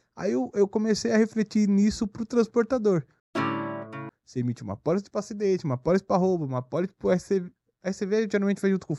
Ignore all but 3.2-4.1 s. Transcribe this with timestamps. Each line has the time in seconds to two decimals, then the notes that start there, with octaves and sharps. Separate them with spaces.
3.35 A2 D3 G3 C#4 E4
3.93 C#3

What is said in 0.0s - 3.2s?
Aí eu, eu comecei a refletir nisso pro transportador.